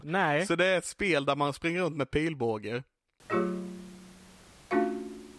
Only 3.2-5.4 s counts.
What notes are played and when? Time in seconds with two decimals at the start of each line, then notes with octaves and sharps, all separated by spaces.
3.30 F#3 A3 F4 G4 G#4 D#5
4.71 A3 C#4 D4 F4 F#4 F5